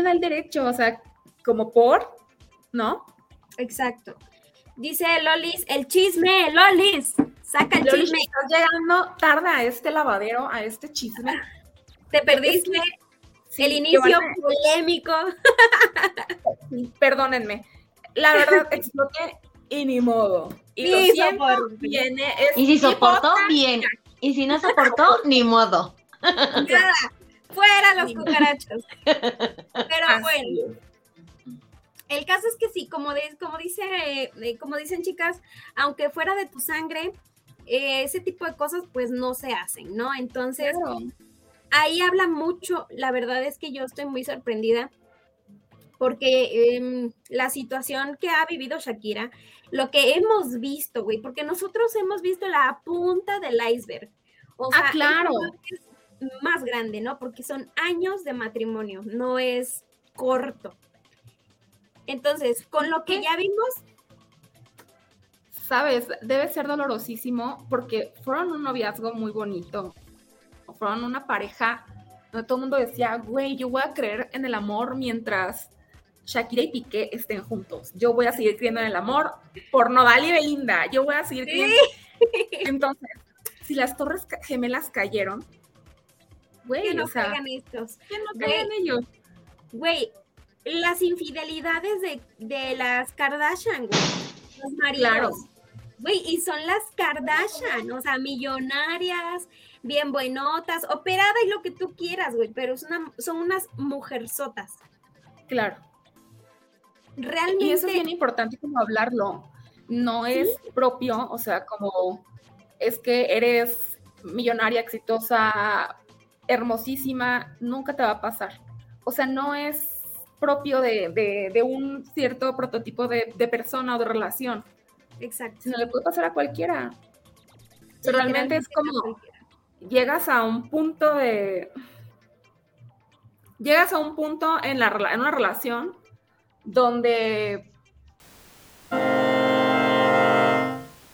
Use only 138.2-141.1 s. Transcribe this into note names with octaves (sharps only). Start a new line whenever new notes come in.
A2 C3 D#3 C4 F5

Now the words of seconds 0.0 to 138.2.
da el derecho, o sea, como por, ¿no? Exacto. Dice Lolis, el chisme, Lolis, saca el chisme. Estás llegando tarde a este lavadero, a este chisme. Te perdiste el inicio polémico. perdónenme. La verdad, exploté y ni modo. Y, lo siento, viene, y si soportó, bien. Y si no soportó, ni modo. Nada, fuera los cucarachos. Pero bueno. El caso es que sí, como, como, dice, eh, como dicen chicas, aunque fuera de tu sangre, eh, ese tipo de cosas pues no se hacen, ¿no? Entonces, ahí habla mucho, la verdad es que yo estoy muy sorprendida porque em, la situación que ha vivido Shakira, lo que hemos visto, güey, porque nosotros hemos visto la punta del iceberg. O ah, sea, claro. Es más grande, ¿no? Porque son años de matrimonio, no es corto. Entonces, con lo que ya vimos... Sabes, debe ser dolorosísimo porque fueron un noviazgo muy bonito fueron una pareja donde todo el mundo decía, güey, yo voy a creer en el amor mientras Shakira y Piqué estén juntos. Yo voy a seguir creyendo en el amor por Nodal y Belinda. Yo voy a seguir creyendo. Entonces, si las torres gemelas cayeron, güey, que no caigan estos. Que no caigan ellos. Güey, las infidelidades de, de las Kardashian, güey. Los maridos. Güey, y son las Kardashian, o sea, millonarias, bien buenotas, operada y lo que tú quieras, güey, pero son unas mujerzotas. Claro. Realmente. Y eso es bien importante como hablarlo. No es propio, o sea, como es que eres millonaria, exitosa, hermosísima, nunca te va a pasar. O sea, no es propio de, un cierto prototipo de, de, persona o de relación. Exacto. Sino le puede pasar a cualquiera. Pero realmente es como, llegas a un punto de... Llegas a un punto en, la, en una relación donde